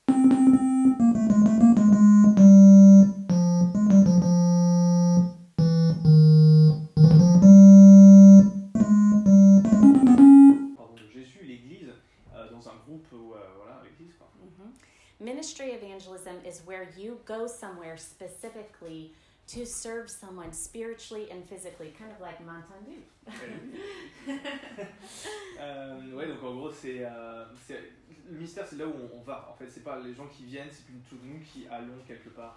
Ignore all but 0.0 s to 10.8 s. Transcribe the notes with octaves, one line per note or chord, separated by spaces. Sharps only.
C4
C4
C4
A#3
A3
G#3
A3
A#3
G#3
G#3
G3
F3
G#3
G3
F3
F3
E3
D#3
D#3
E3
D#3
F3
G3
A3
G#3
G3
A3
G#3
C#4
C4
B3
C#4